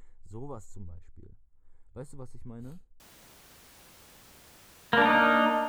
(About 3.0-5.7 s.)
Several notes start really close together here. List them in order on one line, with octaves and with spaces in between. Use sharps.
A#3 D4 A#4 D#4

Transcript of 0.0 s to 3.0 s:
Sowas zum Beispiel. Weißt du, was ich meine?